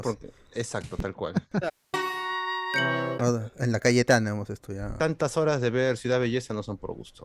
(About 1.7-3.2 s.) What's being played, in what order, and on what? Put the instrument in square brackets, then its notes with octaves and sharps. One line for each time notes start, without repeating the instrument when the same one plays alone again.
[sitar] F#4 [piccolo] A#5
[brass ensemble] C3 E3 C#5 [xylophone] G6 C#7 F#7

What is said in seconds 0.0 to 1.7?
porque- Exacto, tal cual.